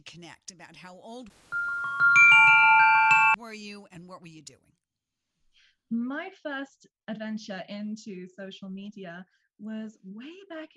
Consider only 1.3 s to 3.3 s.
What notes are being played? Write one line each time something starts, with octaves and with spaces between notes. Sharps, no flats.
F6
C#6
C#6
F6
C#6 D7
A5 F7
F6 E7
A5
G6
C#6
C#6 E7